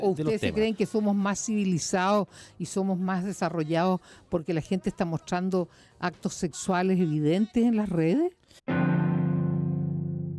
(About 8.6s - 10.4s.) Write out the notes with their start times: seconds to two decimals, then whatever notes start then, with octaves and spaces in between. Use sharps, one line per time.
8.68 G2 D3 F3 C4